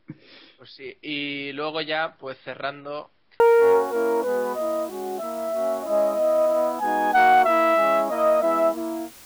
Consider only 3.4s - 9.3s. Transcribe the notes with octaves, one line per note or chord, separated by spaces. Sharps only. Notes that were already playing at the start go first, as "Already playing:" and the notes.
Already playing: A#4
A#3 C#4 F#4
A#3 C#4 E4 A#4
G#3 B3 F#4 B4
A#3 E4 D#5
G#3 C#4 F#4
A#3 E4 E5
A#3 C#4 F#4
G#3 C#4 E4 D#5
B3 E4
B3 E4
G#3 B3 D#4 F#4 G#5
A#3 D#4 F#4 F#5
A#3 E4 E5
G#3 C#4 E4
A#3 E4 D#5
G#3 B3 E4 E5
A#3 E4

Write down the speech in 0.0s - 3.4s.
Pues sí, y luego ya, pues cerrando,